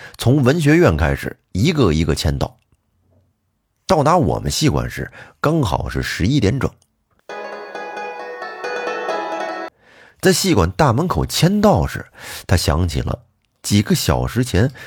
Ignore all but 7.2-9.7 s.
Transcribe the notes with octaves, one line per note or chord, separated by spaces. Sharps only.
G#3 B3 D4 G#4 B4
C#5
G#4 B4
G#4 B4
G#4 B4
F#4
F#4 A4
G#4 B4
B4
F#4 A4
E4 G#4
E4
F#4
E4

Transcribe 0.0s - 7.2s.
从文学院开始一个一个签到。到达我们戏馆时，刚好是十一点整。